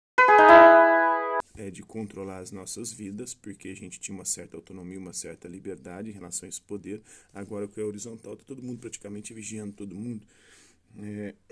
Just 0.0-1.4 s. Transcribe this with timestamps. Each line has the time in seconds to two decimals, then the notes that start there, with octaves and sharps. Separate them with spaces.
0.18 B4
0.28 G#4
0.38 D#4
0.49 E4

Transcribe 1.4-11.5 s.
é, de controlar as nossas vidas, porque a gente tinha uma certa autonomia, uma certa liberdade em relação a esse poder. Agora o que é horizontal, está todo mundo praticamente vigiando todo mundo. é,